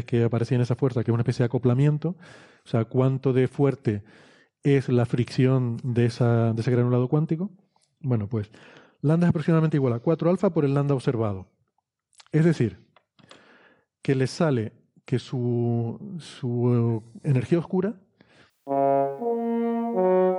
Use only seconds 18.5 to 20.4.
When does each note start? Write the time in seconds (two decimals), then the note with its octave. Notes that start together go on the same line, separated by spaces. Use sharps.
18.68 C#3
19.21 A#3
19.94 F#3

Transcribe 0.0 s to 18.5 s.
que aparecía en esa fuerza, que es una especie de acoplamiento, o sea, cuánto de fuerte es la fricción de, esa, de ese granulado cuántico. Bueno, pues lambda es aproximadamente igual a 4 alfa por el lambda observado. Es decir, que les sale que su, su energía oscura